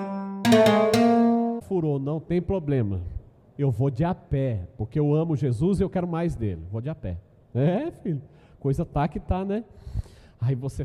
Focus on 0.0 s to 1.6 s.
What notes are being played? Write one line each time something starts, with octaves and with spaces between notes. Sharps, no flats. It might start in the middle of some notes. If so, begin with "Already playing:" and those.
Already playing: G3
A#3
A3
G#3
A#3